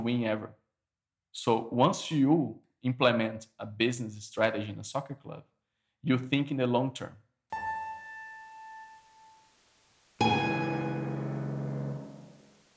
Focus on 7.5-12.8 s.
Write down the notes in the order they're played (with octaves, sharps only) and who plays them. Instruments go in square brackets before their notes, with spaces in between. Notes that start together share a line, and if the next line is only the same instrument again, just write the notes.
[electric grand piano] A5
[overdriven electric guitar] C#2 E3 [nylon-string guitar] G#5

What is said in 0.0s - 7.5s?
win ever. So once you implement a business strategy in a soccer club, you think in the long term.